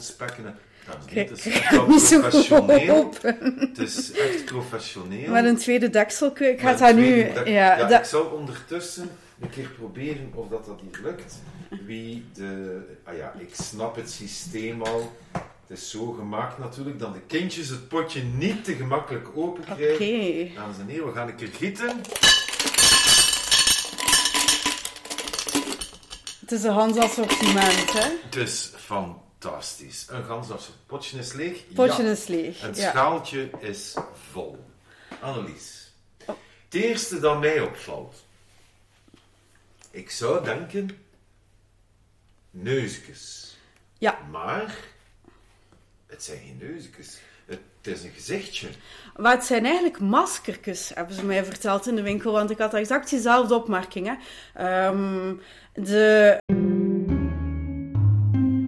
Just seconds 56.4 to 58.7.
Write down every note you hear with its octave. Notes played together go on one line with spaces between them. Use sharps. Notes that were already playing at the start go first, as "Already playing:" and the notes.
F3 G3
D#2 C4 C#4
G#2
C4